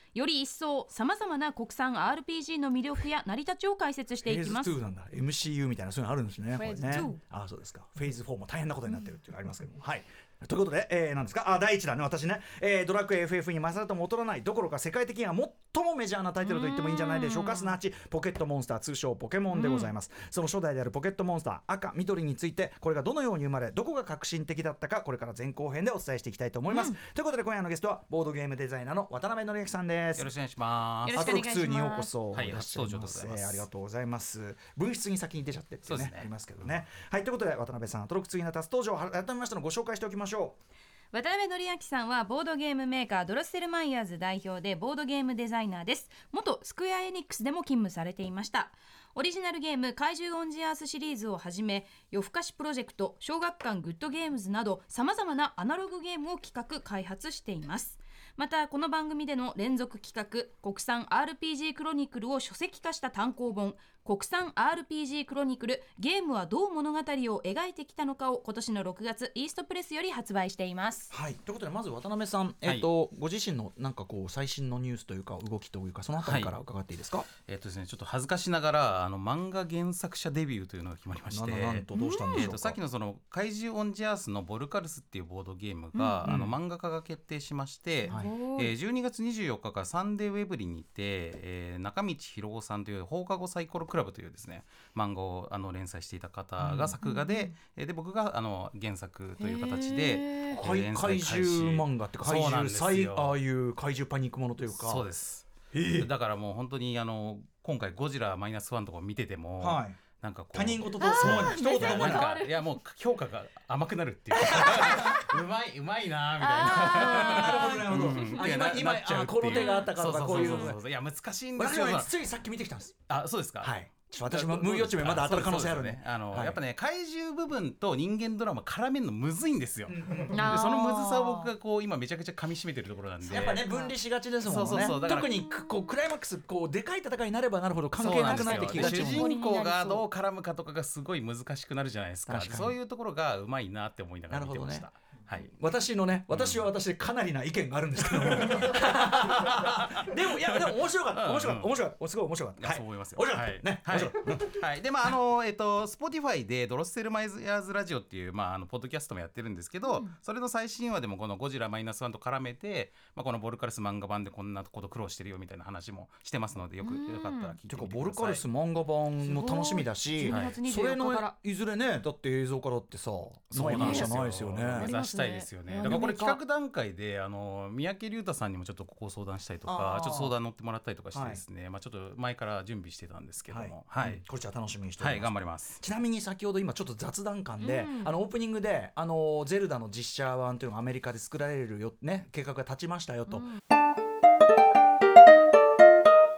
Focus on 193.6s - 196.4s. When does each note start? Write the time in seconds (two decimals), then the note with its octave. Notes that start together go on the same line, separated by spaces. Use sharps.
193.70 D4 A5
193.97 A4
194.23 D#4 F5
194.40 D#5
194.49 A4
194.57 G5
194.75 D4 G5
195.01 G4 A#4
195.16 F5
195.27 D#4 D#5
195.53 A4 D5
195.79 F4 D#5
196.05 A#4 D#5